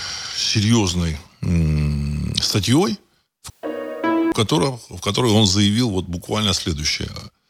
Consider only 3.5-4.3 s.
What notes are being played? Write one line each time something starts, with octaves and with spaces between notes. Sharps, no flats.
B3 D#4 A#4 C#5
A#2 E4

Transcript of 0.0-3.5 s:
серьезной статьей, в